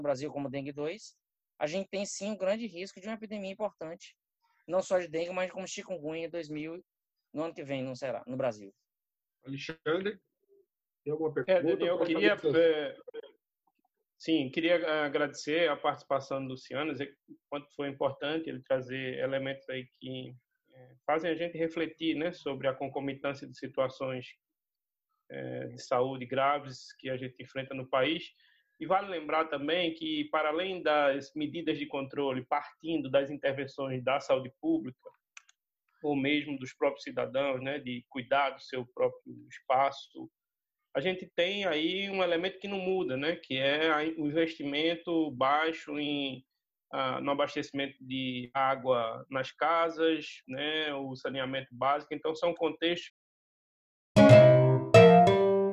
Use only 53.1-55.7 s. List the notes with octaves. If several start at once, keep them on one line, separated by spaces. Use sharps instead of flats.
G#3 C#4
C3 D#4 E4
F3 A#4 E5
G3